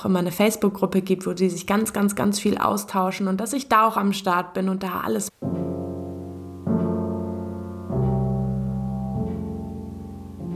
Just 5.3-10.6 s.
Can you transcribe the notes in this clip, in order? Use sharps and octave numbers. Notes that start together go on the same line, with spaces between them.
F#2 C#3 F3 C4
F#2 F3 A3
C2 C3 F#3
F2 C#3 A3
C#3 F3